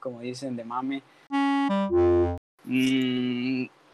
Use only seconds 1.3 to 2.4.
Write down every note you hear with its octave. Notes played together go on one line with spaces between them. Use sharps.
C#4
G3
F2 F4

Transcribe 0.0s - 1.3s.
Como dicen, de mame.